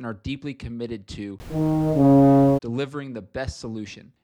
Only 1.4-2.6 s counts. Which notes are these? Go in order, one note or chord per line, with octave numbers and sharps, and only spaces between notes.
D#3
C#3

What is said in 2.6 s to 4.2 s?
delivering the best solution.